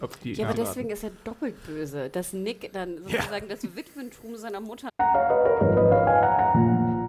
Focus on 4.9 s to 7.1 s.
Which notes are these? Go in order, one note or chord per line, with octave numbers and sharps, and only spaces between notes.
F#5 A#5
C#5 F5
B4 D#5
A#4 C#5
G#1 G#2 F3 A#4 C#5
B4 D#5
C#5 F5
F5 G#5
F#5 A#5
F#5 A#5
A#1 A#2 F3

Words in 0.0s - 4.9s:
Ja, aber deswegen ist er doppelt böse, dass Nick dann sozusagen das Witwentum seiner Mutter